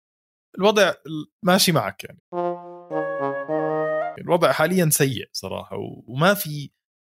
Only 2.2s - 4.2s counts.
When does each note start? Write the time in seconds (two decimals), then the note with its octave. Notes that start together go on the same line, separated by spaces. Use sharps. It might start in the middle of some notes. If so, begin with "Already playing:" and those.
2.33 F3
2.90 D#3 C#5
3.20 C#3
3.48 D#3 D#5
3.58 C#5
3.69 D#5
4.01 F5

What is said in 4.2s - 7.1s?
الوضع حاليا سيء صراحة وما في